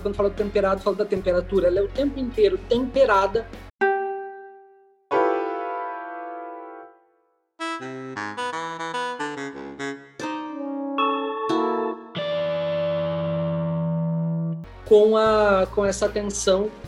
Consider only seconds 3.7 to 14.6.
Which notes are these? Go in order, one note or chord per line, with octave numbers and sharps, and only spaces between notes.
G4
E4 F4 G4 A4 B4 C#5
E4
C3
G#2
B3
E3
E3
B3
D3
C#3
C#2
C#3
D#4 C5 D5
C#4
A4 A5 C#6
A#3 E4 F#4
E3 D5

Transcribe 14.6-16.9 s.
com, a, com essa tensão